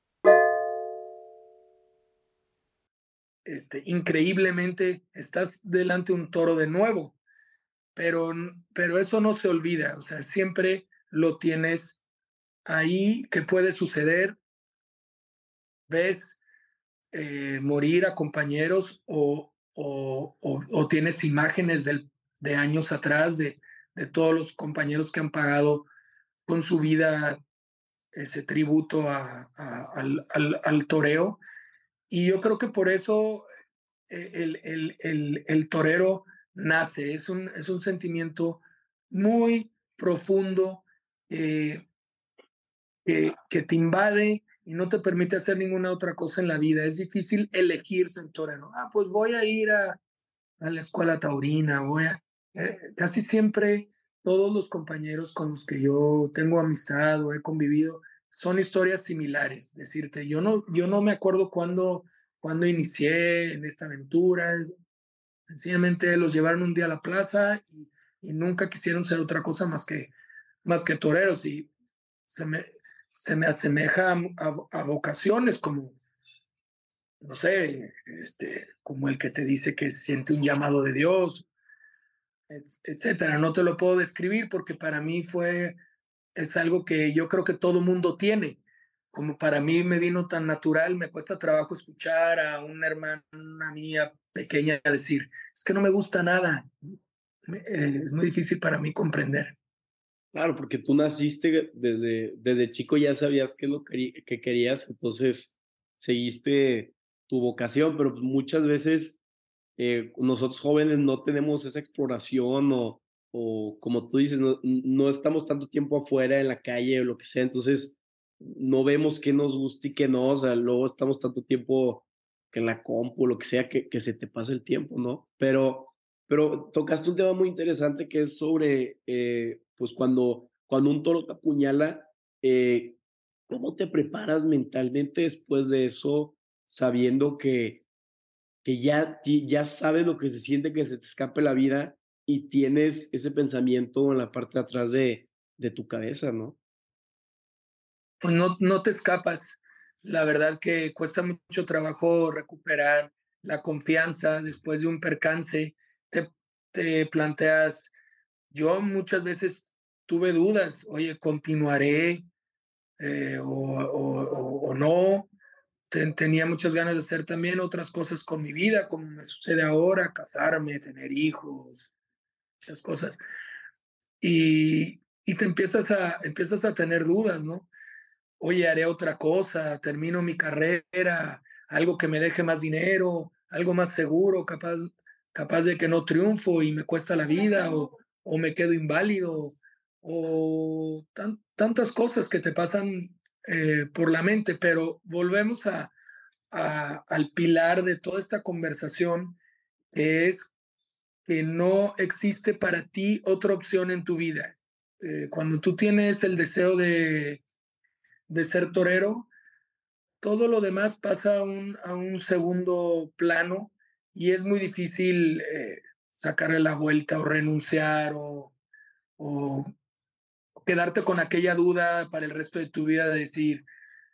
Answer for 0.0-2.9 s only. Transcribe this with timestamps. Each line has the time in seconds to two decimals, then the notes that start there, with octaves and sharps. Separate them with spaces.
0.25 F#4 A4 D#5 F5